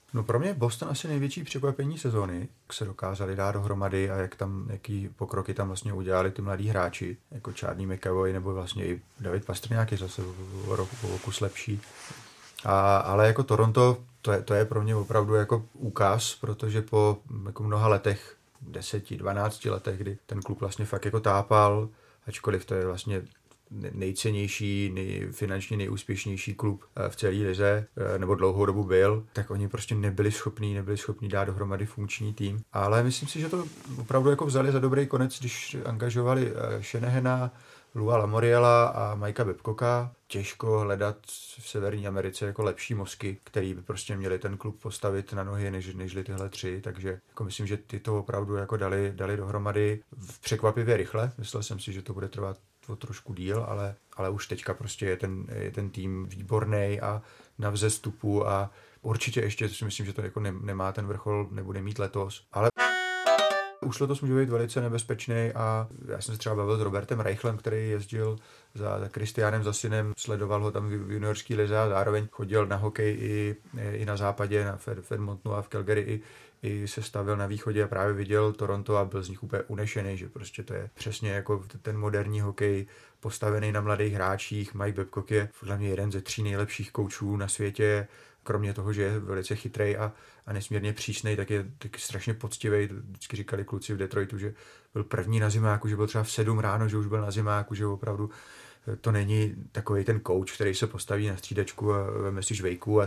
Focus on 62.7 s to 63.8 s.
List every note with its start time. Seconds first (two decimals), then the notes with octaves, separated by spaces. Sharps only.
62.79 A3 B3 F#4
63.26 B3 E4 G4 E5
63.38 D#5
63.50 D5